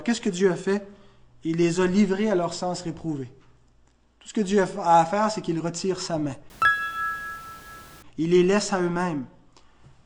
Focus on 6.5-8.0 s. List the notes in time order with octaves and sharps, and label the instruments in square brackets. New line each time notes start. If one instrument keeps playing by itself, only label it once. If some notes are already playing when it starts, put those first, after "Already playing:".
[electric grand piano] E6 G#6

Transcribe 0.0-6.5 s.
Qu'est-ce que Dieu a fait? Il les a livrés à leur sens réprouvé. Tout ce que Dieu a à faire, c'est qu'il retire sa main.